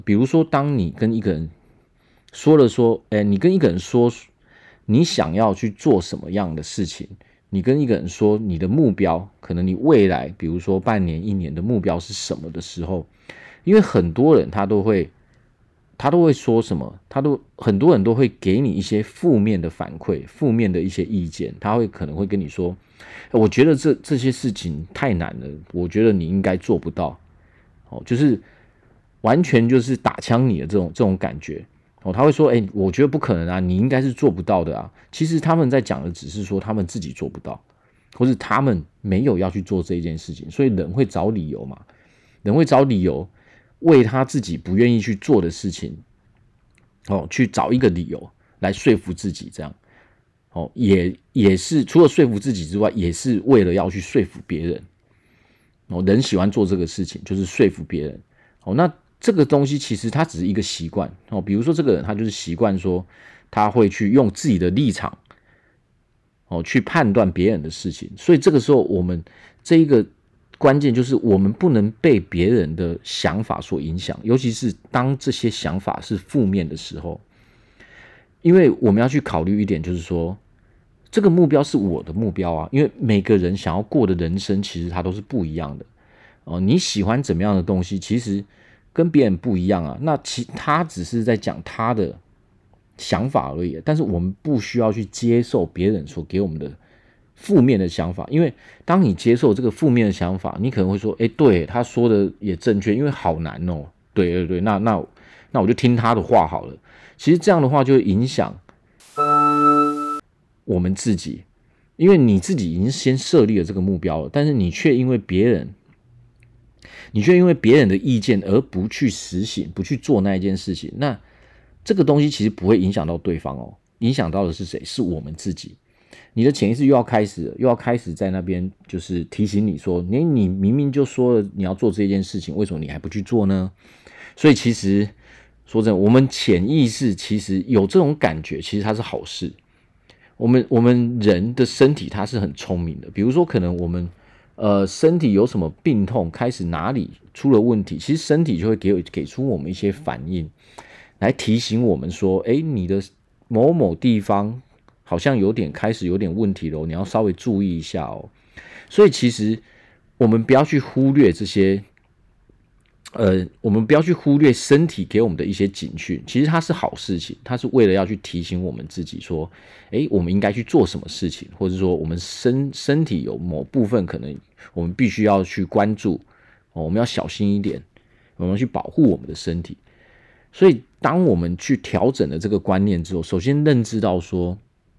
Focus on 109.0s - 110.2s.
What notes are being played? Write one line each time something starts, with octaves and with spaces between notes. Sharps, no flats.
D3 E6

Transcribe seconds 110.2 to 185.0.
我们自己，因为你自己已经先设立了这个目标了，但是你却因为别人，你却因为别人的意见而不去实行，不去做那一件事情，那这个东西其实不会影响到对方哦，影响到的是谁？是我们自己。你的潜意识又要开始，又要开始在那边，就是提醒你说，你你明明就说了你要做这件事情，为什么你还不去做呢？所以其实说真的，我们潜意识其实有这种感觉，其实它是好事。我们我们人的身体它是很聪明的，比如说可能我们呃身体有什么病痛，开始哪里出了问题，其实身体就会给给出我们一些反应，来提醒我们说，哎，你的某某地方好像有点开始有点问题了，你要稍微注意一下哦。所以其实我们不要去忽略这些。呃，我们不要去忽略身体给我们的一些警讯，其实它是好事情，它是为了要去提醒我们自己说，诶，我们应该去做什么事情，或者说我们身身体有某部分可能我们必须要去关注，哦，我们要小心一点，我们去保护我们的身体。所以，当我们去调整了这个观念之后，首先认知到说，